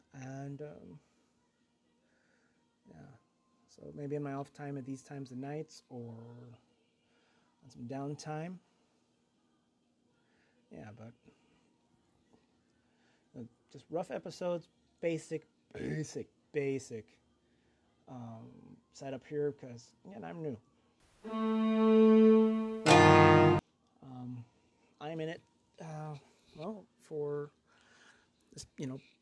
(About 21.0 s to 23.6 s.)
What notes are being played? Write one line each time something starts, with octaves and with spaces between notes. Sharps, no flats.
A3
G2 B2 D3 D#3 F3 F4